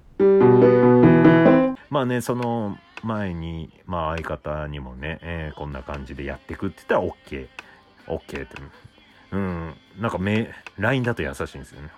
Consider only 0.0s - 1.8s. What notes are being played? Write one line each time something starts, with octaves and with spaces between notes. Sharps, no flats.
G3
B2
B3
B2
E3
E3
C4